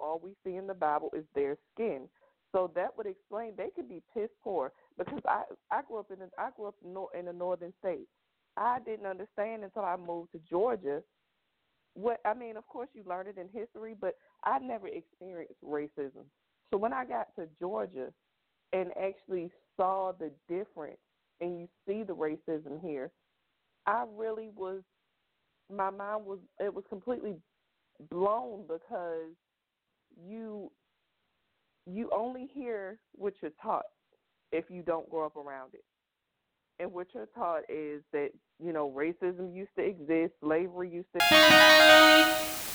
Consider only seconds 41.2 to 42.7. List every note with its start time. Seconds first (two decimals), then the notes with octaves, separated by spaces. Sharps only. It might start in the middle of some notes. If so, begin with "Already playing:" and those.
Already playing: F5 G#5
41.32 D#4 C#6
41.43 B5
41.50 D#4 F#5 A#5
41.61 G#5 B5
41.69 A#5 C#6
41.79 F5 G#5
41.89 D#5 F#5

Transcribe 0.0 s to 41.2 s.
All we see in the Bible is their skin. So that would explain they could be piss poor because I I grew up in a, I grew up in, a northern state. I didn't understand until I moved to Georgia. What I mean, of course, you learn it in history, but I never experienced racism. So when I got to Georgia and actually saw the difference, and you see the racism here, I really was my mind was it was completely blown because you you only hear what you're taught if you don't grow up around it. and what you're taught is that you know racism used to exist, slavery used to